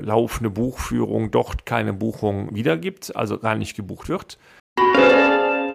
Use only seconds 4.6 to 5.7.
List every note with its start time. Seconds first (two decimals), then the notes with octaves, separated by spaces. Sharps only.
4.77 F#4 B5 A#6
4.95 C#4 G#4 B4 C5 F5 A5
5.09 G#4 D5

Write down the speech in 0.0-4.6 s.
laufende Buchführung dort keine Buchung wiedergibt, also gar nicht gebucht wird.